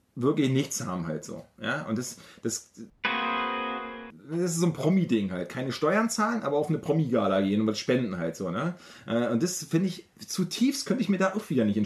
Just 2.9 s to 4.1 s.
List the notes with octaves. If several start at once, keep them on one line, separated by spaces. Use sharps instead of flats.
A#3 C4 F#4 G#4 B4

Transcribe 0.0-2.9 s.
wirklich nichts haben halt so. Ja, und das, das,